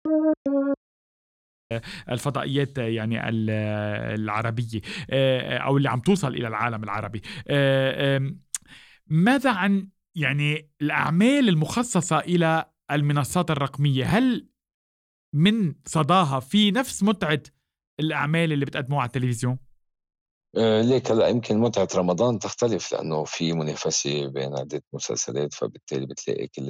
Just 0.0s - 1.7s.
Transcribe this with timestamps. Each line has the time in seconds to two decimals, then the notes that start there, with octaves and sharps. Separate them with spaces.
0.05 D#4
0.46 C#4